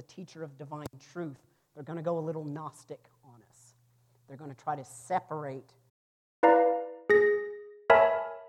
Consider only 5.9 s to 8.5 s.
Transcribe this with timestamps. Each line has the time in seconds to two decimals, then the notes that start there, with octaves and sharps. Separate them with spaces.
6.43 E4 B4 D5 F5 A#5
7.10 G#4 A#6
7.90 A#4 C#5 E5 G#5 A5 B5